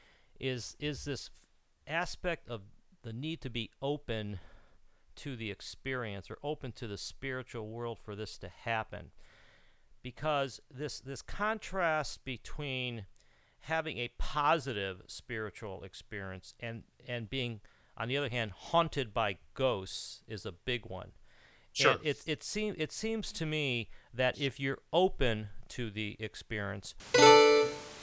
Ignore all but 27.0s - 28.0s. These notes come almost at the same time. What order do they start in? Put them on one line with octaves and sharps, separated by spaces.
B4 D4 A4 D5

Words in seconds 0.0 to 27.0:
is is this aspect of the need to be open to the experience or open to the spiritual world for this to happen. Because this this contrast between having a positive spiritual experience and and being on the other hand haunted by ghosts is a big one. Sure. And it it seems it seems to me that if you're open to the experience,